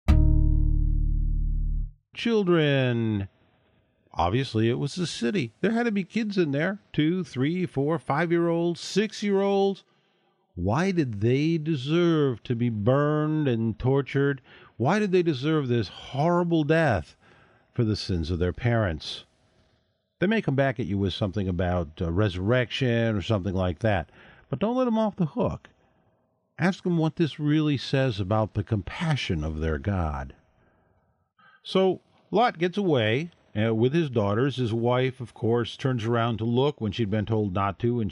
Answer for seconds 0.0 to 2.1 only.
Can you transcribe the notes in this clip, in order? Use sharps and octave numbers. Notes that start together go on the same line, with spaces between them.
D1 D#4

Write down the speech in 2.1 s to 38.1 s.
children? Obviously, it was a city. There had to be kids in there two, three, four, five year olds, six year olds. Why did they deserve to be burned and tortured? Why did they deserve this horrible death for the sins of their parents? They may come back at you with something about uh, resurrection or something like that, but don't let them off the hook. Ask them what this really says about the compassion of their God. So Lot gets away uh, with his daughters. His wife, of course, turns around to look when she'd been told not to, and